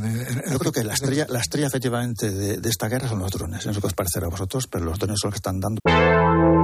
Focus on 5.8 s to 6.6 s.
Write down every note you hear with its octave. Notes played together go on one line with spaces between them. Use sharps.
E2 E3 A4 C5